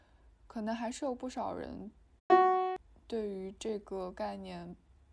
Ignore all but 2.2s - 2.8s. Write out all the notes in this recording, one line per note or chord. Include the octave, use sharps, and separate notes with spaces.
F#4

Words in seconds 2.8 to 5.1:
对于这个概念。